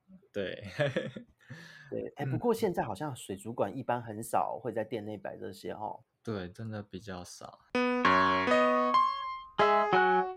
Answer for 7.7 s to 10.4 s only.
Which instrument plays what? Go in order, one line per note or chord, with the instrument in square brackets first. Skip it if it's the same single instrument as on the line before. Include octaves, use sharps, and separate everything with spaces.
[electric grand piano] B3
[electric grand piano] F#2 [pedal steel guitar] C#5
[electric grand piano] B3 D#5
C6
[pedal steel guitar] G#3 E5 [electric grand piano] G#4
[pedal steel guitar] F#3 G#5 F#6 [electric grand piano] F#4